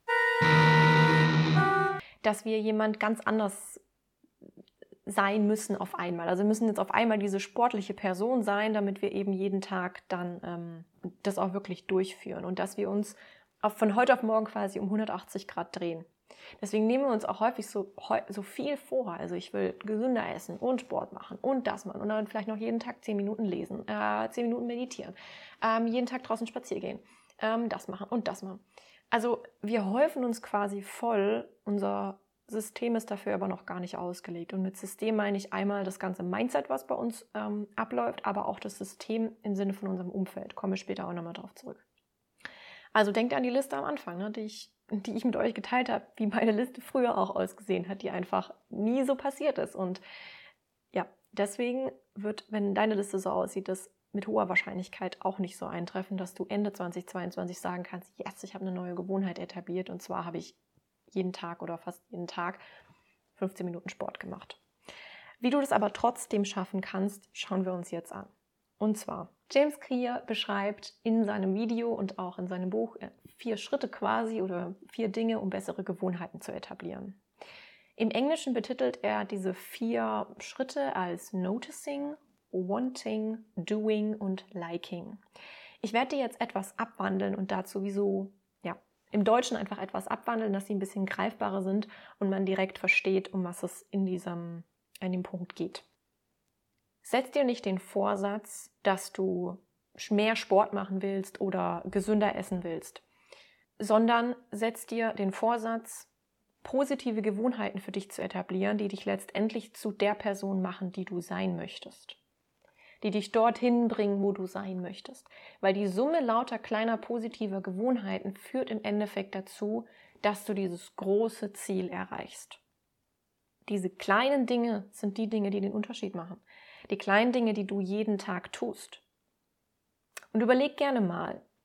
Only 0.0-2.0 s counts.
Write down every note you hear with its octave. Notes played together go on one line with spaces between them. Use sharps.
A#4 B4 A#5
E2 D#3
F#4 G4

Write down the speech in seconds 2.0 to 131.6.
dass wir jemand ganz anders sein müssen auf einmal. Also wir müssen jetzt auf einmal diese sportliche Person sein, damit wir eben jeden Tag dann ähm, das auch wirklich durchführen und dass wir uns von heute auf morgen quasi um 180 Grad drehen. Deswegen nehmen wir uns auch häufig so, so viel vor. Also ich will gesünder essen und Sport machen und das machen und dann vielleicht noch jeden Tag 10 Minuten lesen, äh, 10 Minuten meditieren, ähm, jeden Tag draußen spazieren gehen, ähm, das machen und das machen. Also wir häufen uns quasi voll. Unser System ist dafür aber noch gar nicht ausgelegt. Und mit System meine ich einmal das ganze Mindset, was bei uns ähm, abläuft, aber auch das System im Sinne von unserem Umfeld. Komme später auch nochmal drauf zurück. Also denkt an die Liste am Anfang, ne, die, ich, die ich mit euch geteilt habe, wie meine Liste früher auch ausgesehen hat, die einfach nie so passiert ist. Und ja, deswegen wird, wenn deine Liste so aussieht, das mit hoher Wahrscheinlichkeit auch nicht so eintreffen, dass du Ende 2022 sagen kannst, yes, ich habe eine neue Gewohnheit etabliert und zwar habe ich jeden Tag oder fast jeden Tag 15 Minuten Sport gemacht. Wie du das aber trotzdem schaffen kannst, schauen wir uns jetzt an. Und zwar, James Clear beschreibt in seinem Video und auch in seinem Buch äh, vier Schritte quasi oder vier Dinge, um bessere Gewohnheiten zu etablieren. Im Englischen betitelt er diese vier Schritte als Noticing, Wanting, Doing und Liking. Ich werde die jetzt etwas abwandeln und dazu wieso, im Deutschen einfach etwas abwandeln, dass sie ein bisschen greifbarer sind und man direkt versteht, um was es in diesem, in dem Punkt geht. Setz dir nicht den Vorsatz, dass du mehr Sport machen willst oder gesünder essen willst, sondern setz dir den Vorsatz, positive Gewohnheiten für dich zu etablieren, die dich letztendlich zu der Person machen, die du sein möchtest. Die dich dorthin bringen, wo du sein möchtest. Weil die Summe lauter kleiner positiver Gewohnheiten führt im Endeffekt dazu, dass du dieses große Ziel erreichst. Diese kleinen Dinge sind die Dinge, die den Unterschied machen. Die kleinen Dinge, die du jeden Tag tust. Und überleg gerne mal,